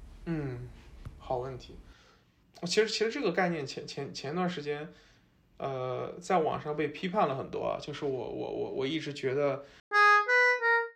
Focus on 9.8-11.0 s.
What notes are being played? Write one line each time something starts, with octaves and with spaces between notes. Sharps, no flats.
G#4
B4
A#4